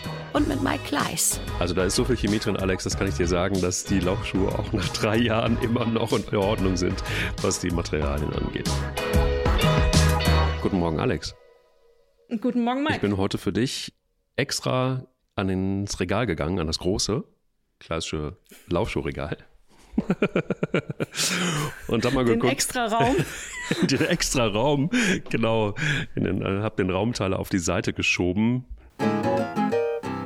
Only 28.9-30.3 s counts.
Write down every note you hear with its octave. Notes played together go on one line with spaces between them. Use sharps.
A2 D3 G#3 A3 E4 D#5
F#2 A#2 E3 B3 C#4 E4
E2 E4 F5
E3 G#3 C4 G#4
A#4 D5 D#5 G5
G2 C3 E3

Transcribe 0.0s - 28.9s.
Und mit Mike Kleiss. Also da ist so viel Chemie drin, Alex, das kann ich dir sagen, dass die Laufschuhe auch nach drei Jahren immer noch in Ordnung sind, was die Materialien angeht. Guten Morgen, Alex. Guten Morgen, Mike. Ich bin heute für dich extra an ins Regal gegangen, an das große, klassische Laufschuhregal. und hab mal den geguckt. extra Raum. den extra Raum, genau. In den, äh, hab den Raumteiler auf die Seite geschoben,